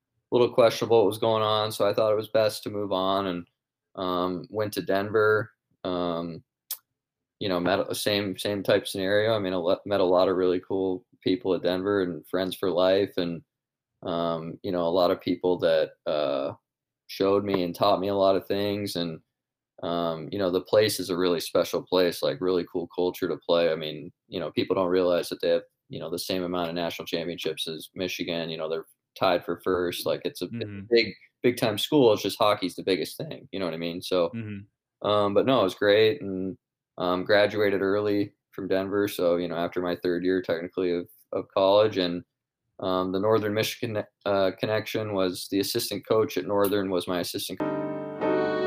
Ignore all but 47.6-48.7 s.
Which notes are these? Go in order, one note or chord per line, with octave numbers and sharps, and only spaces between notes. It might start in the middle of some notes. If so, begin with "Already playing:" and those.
Already playing: D3 G3 C4 D#4 A4
D3 G3 C4 D#4 F#4 A4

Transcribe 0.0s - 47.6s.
a little questionable what was going on, so I thought it was best to move on and um, went to Denver. Um, you know, met same same type scenario. I mean, I met a lot of really cool people at Denver and friends for life, and um, you know, a lot of people that uh, showed me and taught me a lot of things. And um, you know the place is a really special place like really cool culture to play. I mean you know people don't realize that they have you know the same amount of national championships as michigan. You know they're tied for first. Like it's a, Mhm. big big time school. It's just hockey's the biggest thing. You know what i mean? So hmm um, but no, it was great, and um, graduated early from Denver. So you know, after my third year, technically of of college, and um, the Northern Michigan uh, connection was the assistant coach at Northern was my assistant